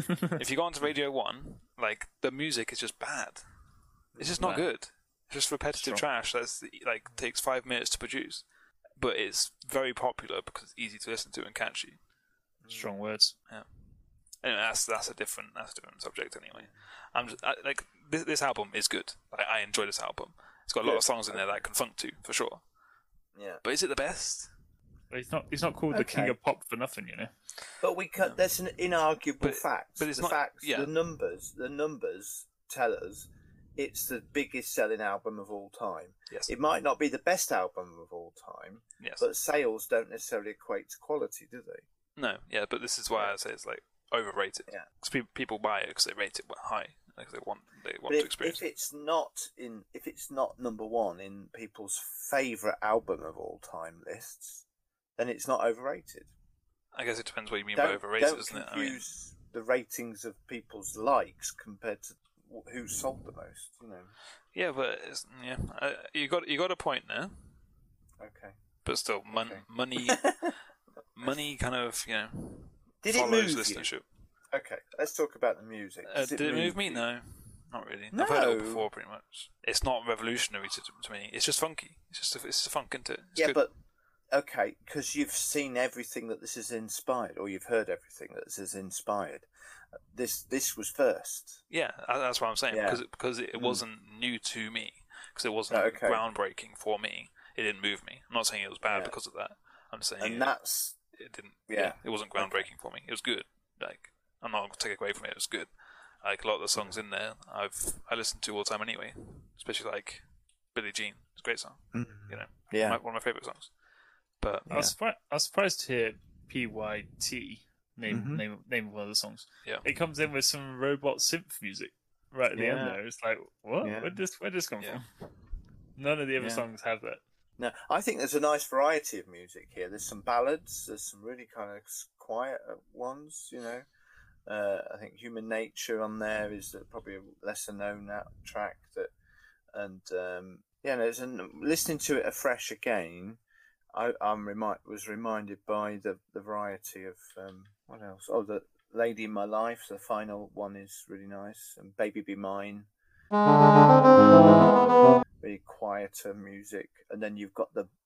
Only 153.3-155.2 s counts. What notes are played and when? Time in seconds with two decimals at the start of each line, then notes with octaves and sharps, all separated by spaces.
153.32 G#3
153.46 D3
153.60 G#3
153.74 D3
153.88 C4
154.03 C4
154.17 G#2
154.31 E3
154.46 G#3
154.60 B3
154.74 B3
154.88 B3
155.03 C3